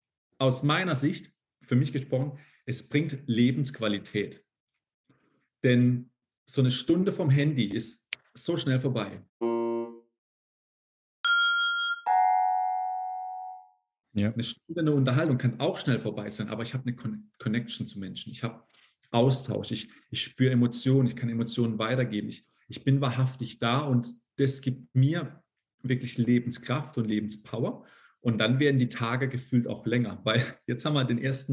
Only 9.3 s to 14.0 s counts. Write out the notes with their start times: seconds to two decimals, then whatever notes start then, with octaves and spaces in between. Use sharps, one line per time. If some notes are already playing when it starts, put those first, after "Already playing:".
9.41 A#2
11.25 F6
12.06 F#5 G#5 A#5